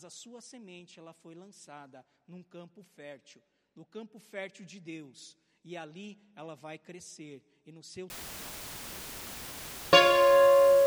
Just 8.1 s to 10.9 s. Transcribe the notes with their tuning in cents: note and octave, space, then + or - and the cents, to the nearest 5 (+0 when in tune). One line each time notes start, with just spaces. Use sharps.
F4 +0 C#5 +0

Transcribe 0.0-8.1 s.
a sua semente ela foi lançada num campo fértil, no campo fértil de Deus, e ali ela vai crescer e no seu